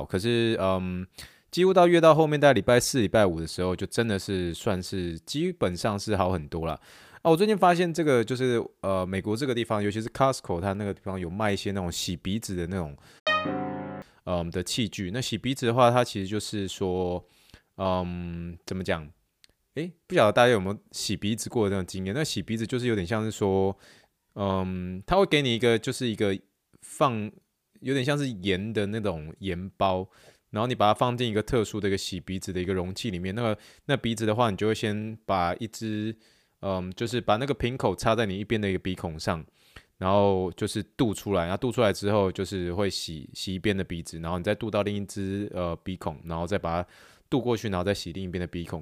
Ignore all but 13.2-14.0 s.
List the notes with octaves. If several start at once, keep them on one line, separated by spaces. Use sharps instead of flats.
F#2 D#5
D3 G3 C4 F#4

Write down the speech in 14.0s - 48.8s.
嗯的器具。那洗鼻子的话，它其实就是说，嗯，怎么讲？诶，不晓得大家有没有洗鼻子过的那种经验？那洗鼻子就是有点像是说，嗯，它会给你一个，就是一个放。有点像是盐的那种盐包，然后你把它放进一个特殊的一个洗鼻子的一个容器里面。那个那鼻子的话，你就会先把一支，嗯，就是把那个瓶口插在你一边的一个鼻孔上，然后就是渡出来。然后渡出来之后，就是会洗洗一边的鼻子，然后你再渡到另一只呃鼻孔，然后再把它渡过去，然后再洗另一边的鼻孔。